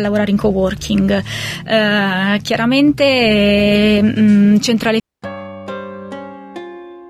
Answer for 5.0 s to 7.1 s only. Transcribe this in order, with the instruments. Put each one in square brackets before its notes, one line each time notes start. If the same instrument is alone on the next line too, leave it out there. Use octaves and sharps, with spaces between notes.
[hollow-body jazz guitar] G2 [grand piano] C#5
[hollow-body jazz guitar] G3 [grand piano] C5
[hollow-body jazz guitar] C#4
F4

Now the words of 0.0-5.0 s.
a lavorare in coworking. Eh, chiaramente mh, Centrale